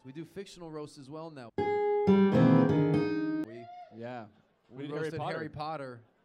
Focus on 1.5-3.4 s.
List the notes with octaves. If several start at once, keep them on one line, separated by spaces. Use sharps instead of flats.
G#4
G3
B2 D#3 E3 G#3 A#3 C4
D3 D#3 G#4
D#4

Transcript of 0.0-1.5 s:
We do fictional roast as well now.